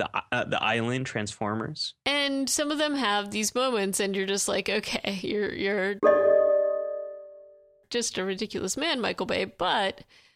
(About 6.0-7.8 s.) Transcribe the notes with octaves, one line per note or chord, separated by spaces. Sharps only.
G4 A4 D5 D#5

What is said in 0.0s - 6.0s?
the uh, the Island, Transformers. and some of them have these moments, and you're just like, okay, you're you're